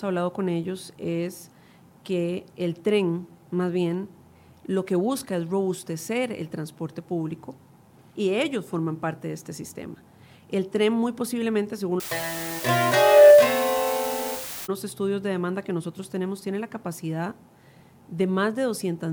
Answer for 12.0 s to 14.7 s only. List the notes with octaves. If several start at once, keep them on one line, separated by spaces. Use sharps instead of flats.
E3
B2 E4 F4
D4 D#4 F#4 G#4
A3 B3 C4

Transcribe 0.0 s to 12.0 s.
hablado con ellos es que el tren, más bien, lo que busca es robustecer el transporte público y ellos forman parte de este sistema. El tren muy posiblemente, según